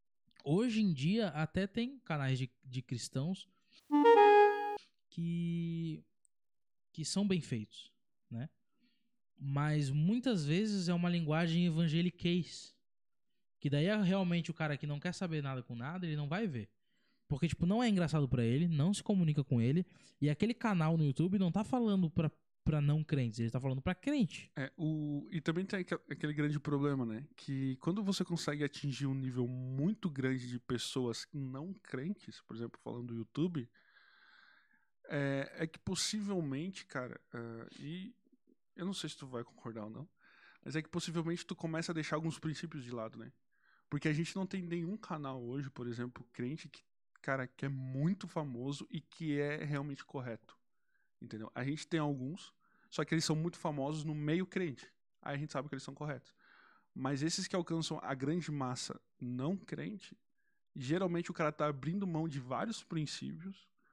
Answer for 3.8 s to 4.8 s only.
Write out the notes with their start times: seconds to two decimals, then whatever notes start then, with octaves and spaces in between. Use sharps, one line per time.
3.92 D4
4.04 A#4
4.16 G#4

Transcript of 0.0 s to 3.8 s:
Hoje em dia, até tem canais de, de cristãos